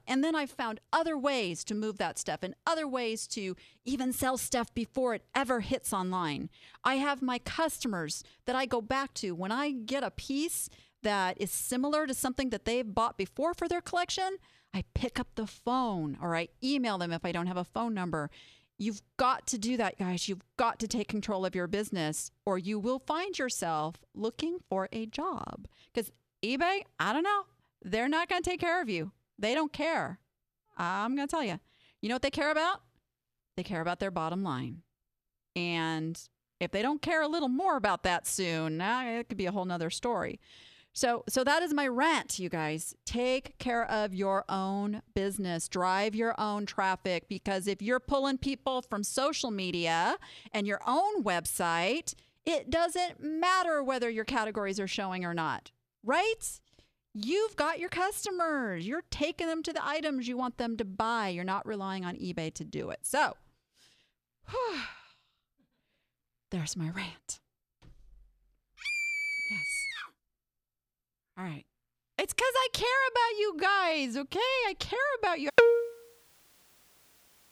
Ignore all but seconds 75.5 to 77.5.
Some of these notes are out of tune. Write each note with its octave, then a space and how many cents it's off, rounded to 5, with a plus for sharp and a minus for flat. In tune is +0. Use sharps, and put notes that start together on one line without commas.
A#4 +5